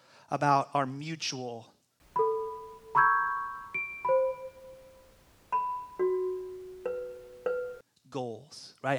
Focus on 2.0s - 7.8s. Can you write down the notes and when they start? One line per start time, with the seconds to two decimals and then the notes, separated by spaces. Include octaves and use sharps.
2.16 A4 B5
2.95 A#5 B5 C#6 E6 G6 G#6
3.74 D7
4.05 C5 B5
5.52 B5
5.99 F#4
6.86 B4
7.46 B4